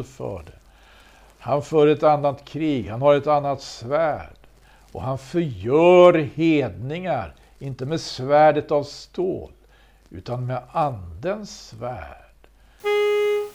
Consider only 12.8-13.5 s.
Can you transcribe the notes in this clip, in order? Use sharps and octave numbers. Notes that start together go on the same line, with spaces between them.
G#4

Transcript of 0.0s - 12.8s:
förde. Han för ett annat krig, han har ett annat svärd. Och han förgör hedningar, inte med svärdet av stål, utan med andens svärd.